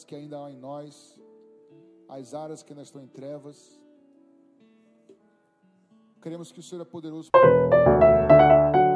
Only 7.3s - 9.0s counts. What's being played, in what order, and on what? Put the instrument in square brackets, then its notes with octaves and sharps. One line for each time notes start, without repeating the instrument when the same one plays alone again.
[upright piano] C5
E1 B4
D5
D2
E5
D3 E5
F#5
E5
F#3 F#5